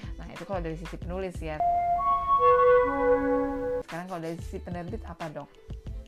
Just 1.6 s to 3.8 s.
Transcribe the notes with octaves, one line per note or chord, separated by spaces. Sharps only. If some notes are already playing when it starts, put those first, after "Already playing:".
Already playing: F5
C#6
B4
C#4
B4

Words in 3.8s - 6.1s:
Sekarang kalau dari sisi penerbit apa dong?